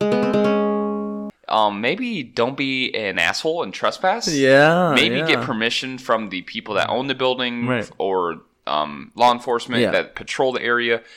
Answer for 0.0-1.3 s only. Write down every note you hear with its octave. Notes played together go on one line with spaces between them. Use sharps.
G#3
B3
C4
G#3
C#4